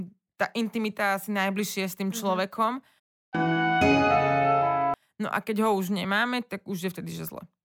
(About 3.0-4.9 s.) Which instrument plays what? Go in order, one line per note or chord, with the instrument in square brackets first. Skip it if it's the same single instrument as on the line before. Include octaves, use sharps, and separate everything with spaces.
[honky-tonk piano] E3 [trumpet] F#5
[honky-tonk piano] C#3 D#7 [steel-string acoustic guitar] G#4 D#5
[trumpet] A4 [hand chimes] F5
[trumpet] E4